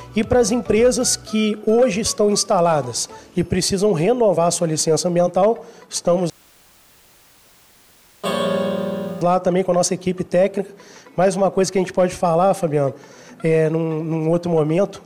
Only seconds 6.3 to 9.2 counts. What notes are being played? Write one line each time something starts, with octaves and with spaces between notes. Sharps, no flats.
A#1 G2 F3 C#5 A5 C#6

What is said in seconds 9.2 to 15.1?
lá também com a nossa equipe técnica. Mais uma coisa que a gente pode falar, Fabiano, é, num, num, outro momento.